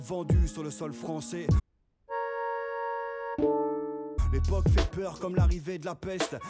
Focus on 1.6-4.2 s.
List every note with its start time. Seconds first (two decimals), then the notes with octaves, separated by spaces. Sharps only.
2.10 A#4 C#5 A#5
3.38 D4 D#4 A4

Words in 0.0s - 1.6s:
vendue sur le sol français.